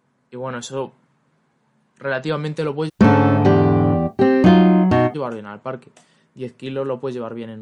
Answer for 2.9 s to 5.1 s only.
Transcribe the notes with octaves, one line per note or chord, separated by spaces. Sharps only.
G#2 D3 A3 C#4
E2 G4 D5
C4 G4
F#3 D#4 F4
B2 D#4